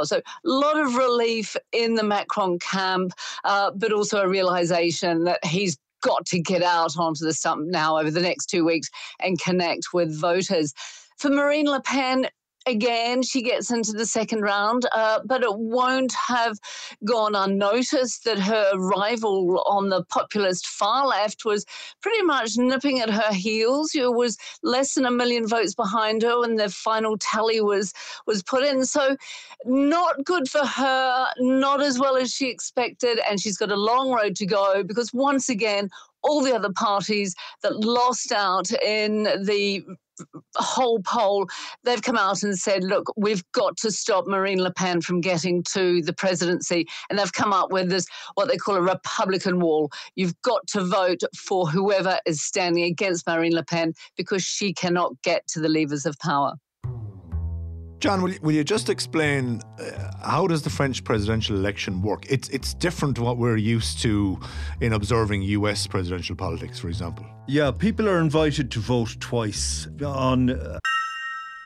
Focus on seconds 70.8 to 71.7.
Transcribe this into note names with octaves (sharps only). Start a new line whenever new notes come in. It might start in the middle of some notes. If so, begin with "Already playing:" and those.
E6 G6 A#6 F7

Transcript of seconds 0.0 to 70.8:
So a lot of relief in the Macron camp, uh, but also a realization that he's got to get out onto the stump now over the next two weeks and connect with voters. For Marine Le Pen, again, she gets into the second round, uh, but it won't have gone unnoticed that her rival on the populist far left was pretty much nipping at her heels. It was less than a million votes behind her when the final tally was was put in. So, not good for her, not as well as she expected, and she's got a long road to go because once again, all the other parties that lost out in the whole poll, they've come out and said, look, we've got to stop Marine Le Pen from getting to the presidency. And they've come up with this, what they call a Republican wall. You've got to vote for whoever is standing against Marine Le Pen because she cannot get to the levers of power. John, will you, will you just explain uh, how does the French presidential election work? It's it's different to what we're used to in observing U.S. presidential politics, for example. Yeah, people are invited to vote twice on